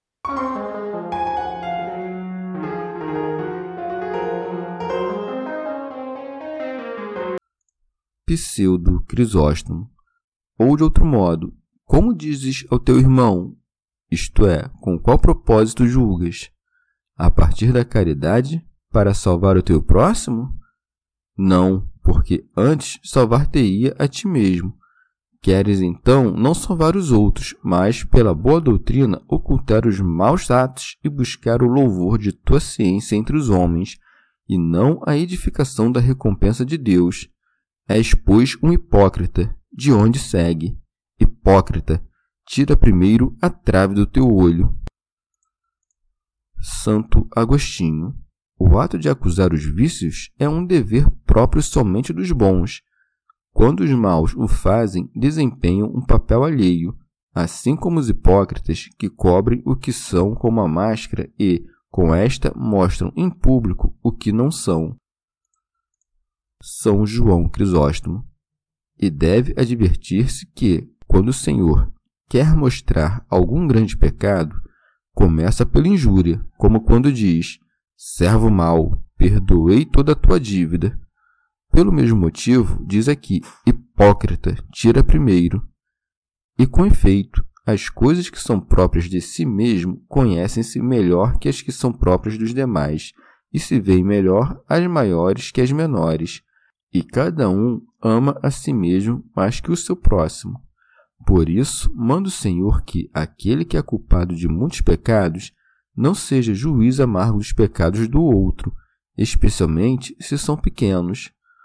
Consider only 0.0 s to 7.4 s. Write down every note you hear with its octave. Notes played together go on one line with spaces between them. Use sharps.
C#4 C#6
C4 C6
G#3
G#3
F3
G#5
G#5
F#5
F5
F3
F#3
D#3
F3 G#4
F3
D#3 A#4
G#4
A#4
F3 F#4
F#3 F4
F#4
G#4
F3 A#4
F#3
F3
A#4
F#3 C5
G#3
C4
D#4
C#4
C4
C#4
D#4
C4
A#3
G#3
F#3 C5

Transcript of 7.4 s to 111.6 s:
Pseudo Crisóstomo. Ou de outro modo, como dizes ao teu irmão, isto é, com qual propósito julgas? A partir da caridade para salvar o teu próximo? Não, porque antes salvar-te-ia a ti mesmo. Queres então não salvar os outros, mas, pela boa doutrina, ocultar os maus atos e buscar o louvor de tua ciência entre os homens, e não a edificação da recompensa de Deus. És, pois, um hipócrita, de onde segue. Hipócrita, Tira primeiro a trave do teu olho. Santo Agostinho. O ato de acusar os vícios é um dever próprio somente dos bons. Quando os maus o fazem, desempenham um papel alheio, assim como os hipócritas que cobrem o que são com uma máscara e, com esta, mostram em público o que não são. São João Crisóstomo. E deve advertir-se que, quando o Senhor quer mostrar algum grande pecado, começa pela injúria, como quando diz: Servo mau, perdoei toda a tua dívida. Pelo mesmo motivo, diz aqui: Hipócrita, tira primeiro. E com efeito, as coisas que são próprias de si mesmo conhecem-se melhor que as que são próprias dos demais, e se veem melhor as maiores que as menores, e cada um ama a si mesmo mais que o seu próximo. Por isso, manda o Senhor que aquele que é culpado de muitos pecados não seja juiz amargo dos pecados do outro, especialmente se são pequenos.